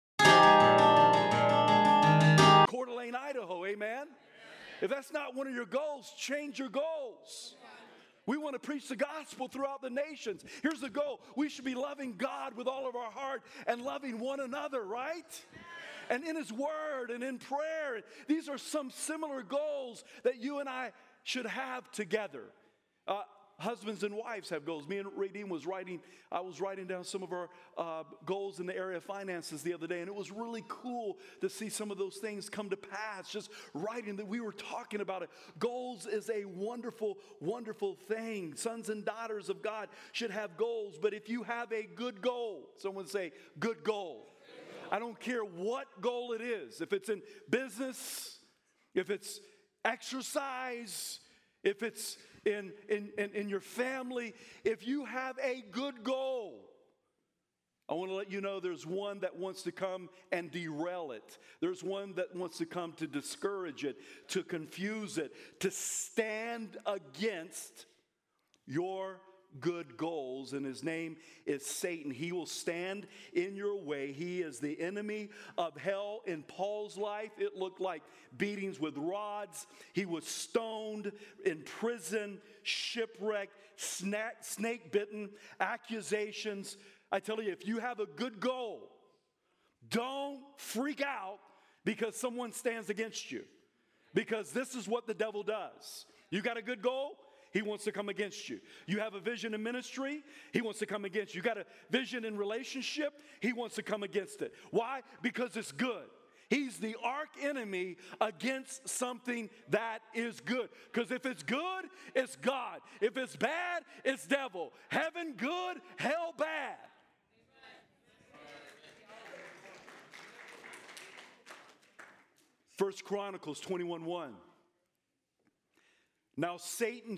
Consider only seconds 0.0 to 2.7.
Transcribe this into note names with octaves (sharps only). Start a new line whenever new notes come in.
G#4
F3 D#4 G4
G#3
A#2
D4
F3
G#3
A#2
D4
G#3
D4
D#3
D#3
G#3 D#4 G4